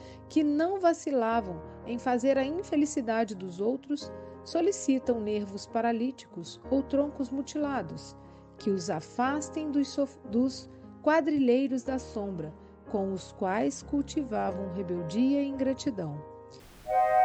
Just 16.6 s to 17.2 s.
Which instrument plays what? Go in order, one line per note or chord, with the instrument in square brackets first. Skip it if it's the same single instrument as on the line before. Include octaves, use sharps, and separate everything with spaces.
[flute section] C5 D#5 F#5